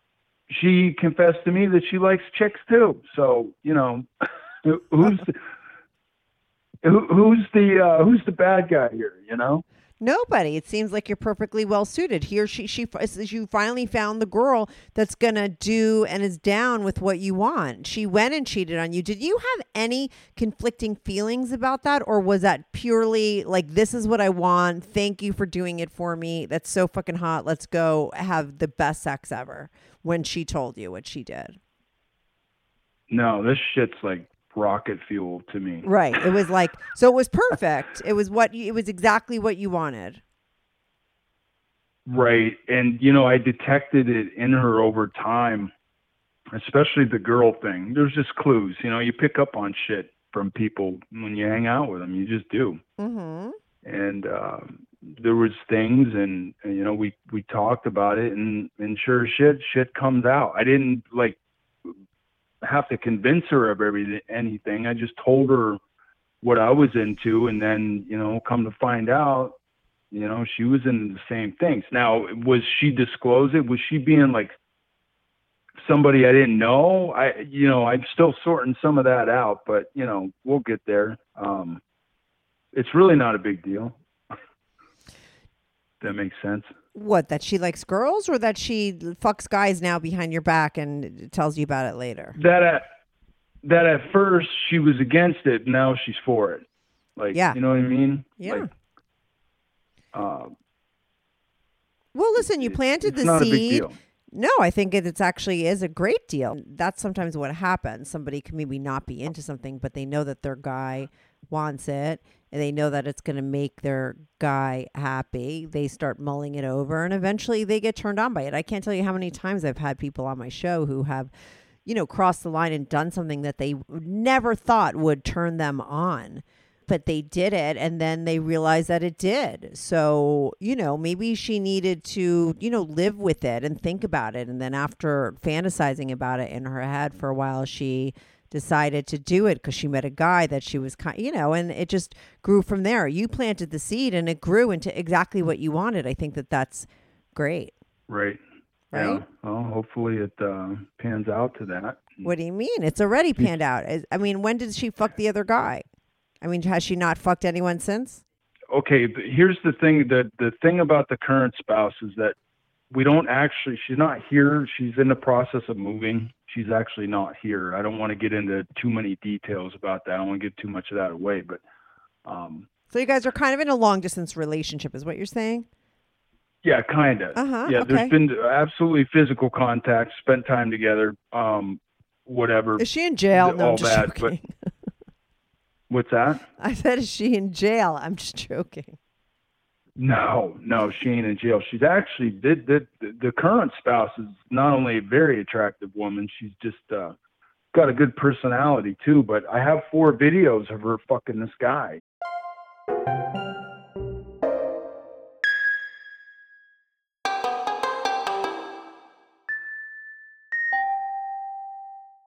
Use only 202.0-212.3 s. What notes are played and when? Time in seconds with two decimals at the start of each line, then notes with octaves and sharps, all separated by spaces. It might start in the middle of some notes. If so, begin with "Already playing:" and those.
202.22 F5 C6
202.88 B3 F4 F#4 G#4
203.07 C3 F4 G5
203.34 G3 F6
203.96 B1 G3
204.42 C#4 E4 A#4 C5 D5 D#5
205.44 G#6
207.25 G4
207.44 B3
207.67 G#4
207.83 C5
208.05 G4
208.27 G3
208.44 E4
209.49 A6
210.52 A#6
210.73 G5